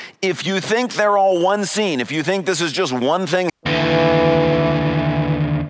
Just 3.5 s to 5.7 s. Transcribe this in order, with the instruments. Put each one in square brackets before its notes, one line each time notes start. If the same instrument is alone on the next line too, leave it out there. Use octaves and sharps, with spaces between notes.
[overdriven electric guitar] D#2 D3 [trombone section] E3